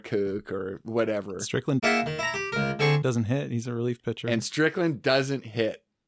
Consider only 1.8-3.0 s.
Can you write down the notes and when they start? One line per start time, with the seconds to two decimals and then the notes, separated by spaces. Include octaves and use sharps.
1.83 A#3 D#4 F4 G#4 E5 F#5
2.06 D#3
2.19 E4 A#5
2.34 G4
2.52 C#2 A#4
2.79 D3 C4 G#4 C#6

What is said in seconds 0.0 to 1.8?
kook or whatever. Strickland